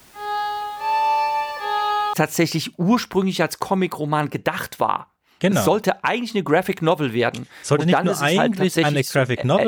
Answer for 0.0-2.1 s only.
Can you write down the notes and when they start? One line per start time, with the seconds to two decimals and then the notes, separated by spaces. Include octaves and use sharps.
0.16 G#4
0.80 D5 A5
1.59 G#4